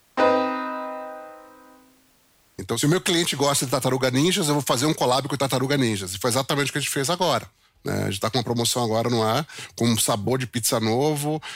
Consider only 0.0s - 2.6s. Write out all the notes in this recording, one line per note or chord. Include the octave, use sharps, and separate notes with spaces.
C4 D#4 B4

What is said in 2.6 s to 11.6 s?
Então, se o meu cliente gosta de Tartaruga Ninjas, eu vou fazer um collab com Tartaruga Ninjas. E foi exatamente o que a gente fez agora. Né? A gente está com uma promoção agora no ar, com um sabor de pizza novo,